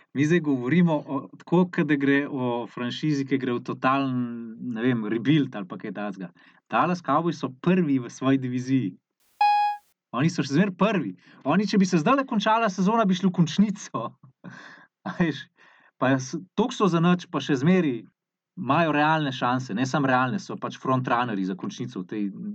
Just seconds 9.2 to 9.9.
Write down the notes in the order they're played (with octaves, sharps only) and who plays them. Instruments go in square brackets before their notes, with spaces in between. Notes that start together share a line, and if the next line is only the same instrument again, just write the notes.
[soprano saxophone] G#5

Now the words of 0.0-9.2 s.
Mi zdaj govorimo o, tako, da gre o franšizi, ki gre v totalen, ne vem, rebuild ali kaj takega. Dallas Cowboys so prvi v svoji diviziji.